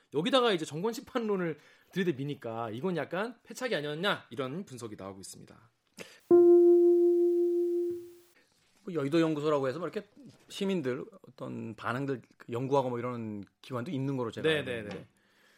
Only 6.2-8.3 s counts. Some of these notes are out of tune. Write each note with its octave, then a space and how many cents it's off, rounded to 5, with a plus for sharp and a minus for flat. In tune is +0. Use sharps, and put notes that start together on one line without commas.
F4 -5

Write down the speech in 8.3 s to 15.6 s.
뭐 여의도 연구소라고 해서 뭐 이렇게 시민들 어떤 반응들 그 연구하고 뭐 이런 기관도 있는 거로 제가 네네네. 있는데